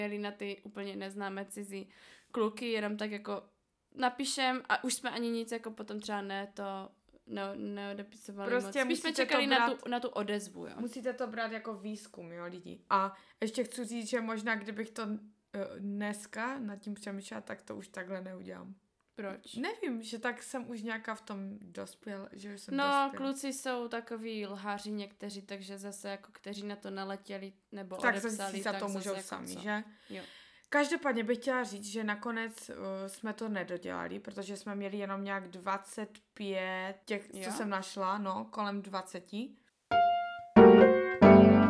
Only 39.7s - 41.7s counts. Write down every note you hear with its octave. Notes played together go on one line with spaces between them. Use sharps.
F5
G3 A3 A#3 F#4 A#4
F#4 C5
G1 G3 A3 B3 E5 C#7